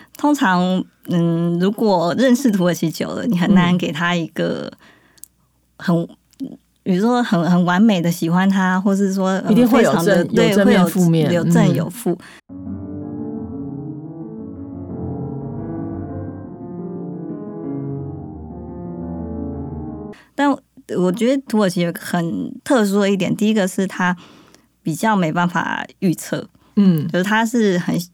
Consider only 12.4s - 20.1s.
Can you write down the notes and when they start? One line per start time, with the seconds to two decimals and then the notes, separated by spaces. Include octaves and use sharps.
12.49 F#2
12.66 G2
12.83 D3
13.01 A#2
13.18 A3
13.35 F2
13.52 C#3
13.70 D#3
13.87 D#3
14.04 E3
14.21 A3
14.38 F#2
14.56 F#2
14.72 F3
14.89 F1
15.06 C#3
15.24 A#3
15.41 G#1
15.58 E3
15.75 F#2
15.92 G1
16.09 C4
16.27 F#3
16.44 F3
16.60 F3
16.78 G3
16.95 D3
17.12 E3
17.29 G#3
17.47 E3
17.63 C#3
17.82 F#2
17.98 D#3
18.16 D#2
18.33 D#2
18.50 F3
18.68 F3
18.84 E2
19.01 E2
19.18 A3
19.35 C#3
19.53 D#2
19.70 D#3
19.87 G#3